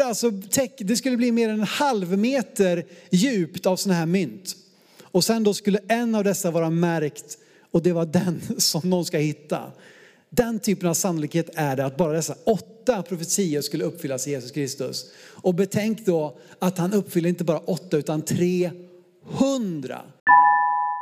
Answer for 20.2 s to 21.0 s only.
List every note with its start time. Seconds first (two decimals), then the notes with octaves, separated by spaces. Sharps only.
20.27 G#5 B5 A6